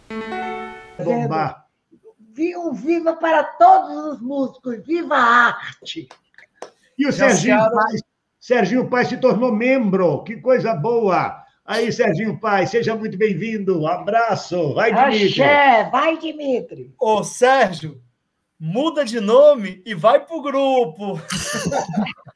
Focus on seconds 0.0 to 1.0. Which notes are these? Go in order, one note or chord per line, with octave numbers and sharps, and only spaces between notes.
A3
A3
F#4
A4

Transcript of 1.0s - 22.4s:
dizendo, bombar. um viva para todos os músicos, viva a arte. E o Já Serginho Paz, Serginho Paz se tornou membro. Que coisa boa. Aí, Serginho Paz, seja muito bem-vindo. Um abraço. Vai, Dimitri. Axé, vai, Dimitri. Ô, Sérgio, muda de nome e vai pro grupo.